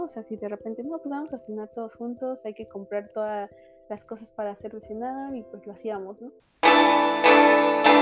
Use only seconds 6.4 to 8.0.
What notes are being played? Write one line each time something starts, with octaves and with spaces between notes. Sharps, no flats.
E3 A3 D4 A4
E3 A3 D4 A4
E3 A3 D4 A4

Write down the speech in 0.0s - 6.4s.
O sea, si de repente, no, pues vamos a cenar todos juntos, hay que comprar todas las cosas para hacer cenar y pues lo hacíamos, ¿no?